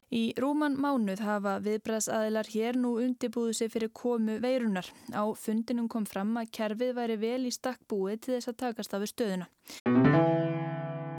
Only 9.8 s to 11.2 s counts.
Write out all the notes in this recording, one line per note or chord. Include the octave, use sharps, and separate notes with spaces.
B2
C3
D3
E3